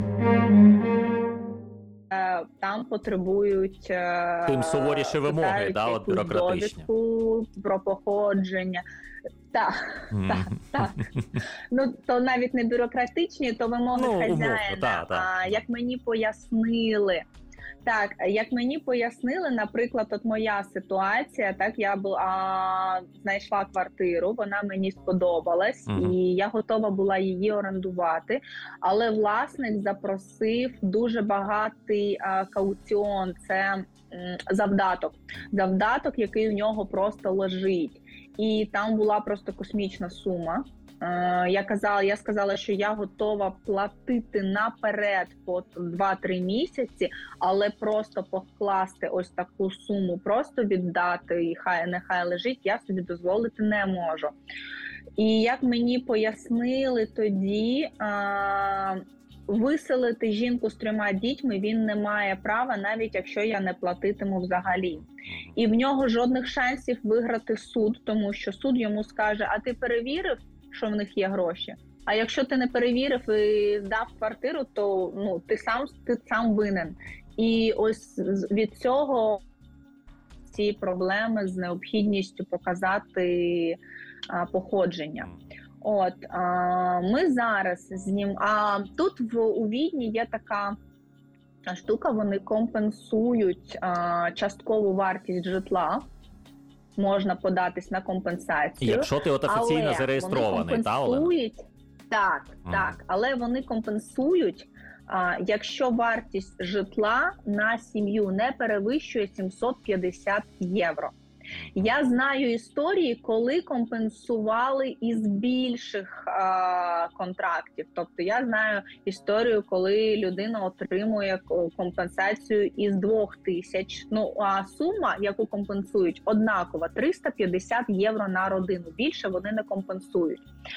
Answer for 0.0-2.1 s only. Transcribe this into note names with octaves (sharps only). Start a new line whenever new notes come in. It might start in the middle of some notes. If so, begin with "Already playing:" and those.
Already playing: G#2 G3
A#3
G#3
A#3